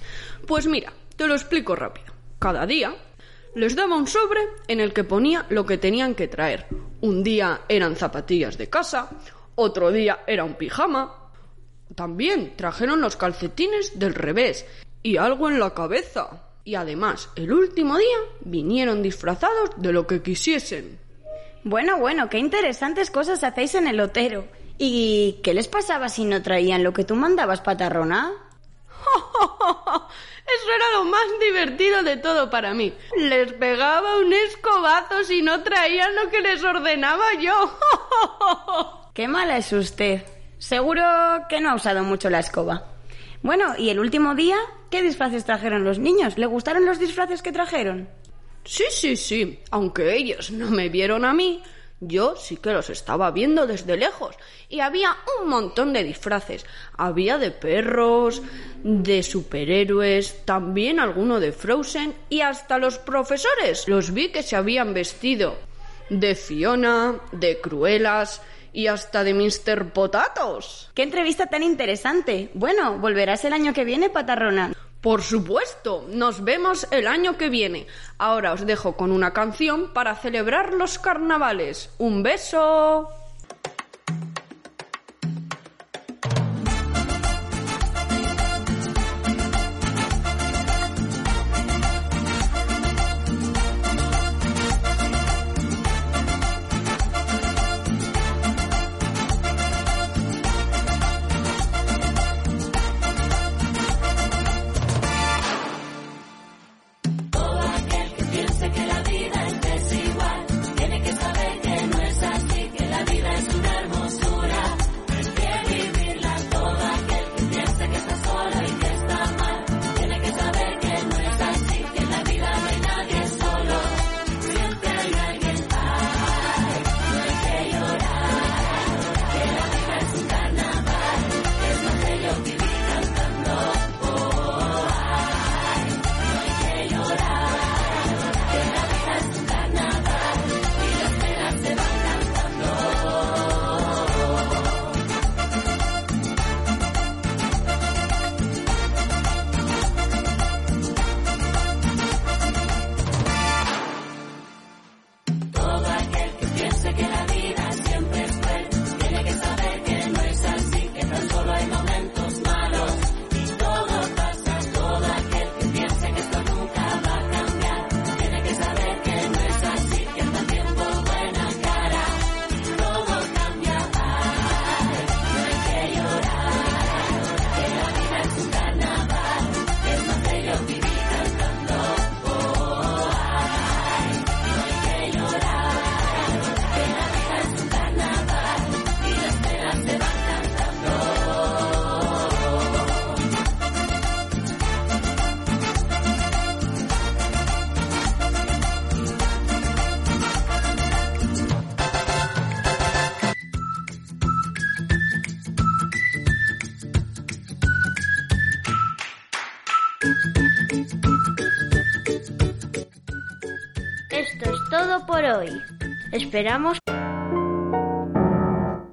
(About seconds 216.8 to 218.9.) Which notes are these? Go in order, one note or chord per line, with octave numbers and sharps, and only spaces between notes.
F2 D3 F5
F4 C6
A#4 F#5 A#5
E1 A#1 B2 E3 F#3 G3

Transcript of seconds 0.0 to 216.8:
Pues mira, te lo explico rápido. Cada día les daba un sobre en el que ponía lo que tenían que traer. Un día eran zapatillas de casa, otro día era un pijama. También trajeron los calcetines del revés y algo en la cabeza. Y además, el último día vinieron disfrazados de lo que quisiesen. Bueno, bueno, qué interesantes cosas hacéis en el Otero. ¿Y qué les pasaba si no traían lo que tú mandabas, patarrona? Eso era lo más divertido de todo para mí. Les pegaba un escobazo si no traían lo que les ordenaba yo. Qué mala es usted. Seguro que no ha usado mucho la escoba. Bueno, ¿y el último día qué disfraces trajeron los niños? ¿Le gustaron los disfraces que trajeron? Sí, sí, sí. Aunque ellos no me vieron a mí, yo sí que los estaba viendo desde lejos y había un montón de disfraces. Había de perros, de superhéroes, también alguno de Frozen y hasta los profesores. Los vi que se habían vestido de Fiona, de Cruelas y hasta de Mr. Potatos. ¡Qué entrevista tan interesante! Bueno, ¿volverás el año que viene, Patarrona? Por supuesto, nos vemos el año que viene. Ahora os dejo con una canción para celebrar los carnavales. Un beso. Esperamos